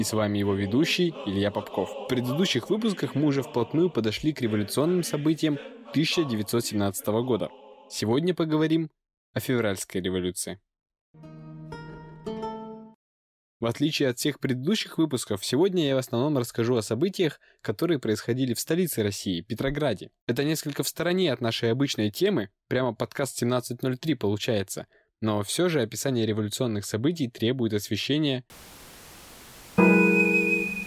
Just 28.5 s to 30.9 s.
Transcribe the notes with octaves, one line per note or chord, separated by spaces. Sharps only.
F#3 G#3 E4 G#4 A#4 B4 D#7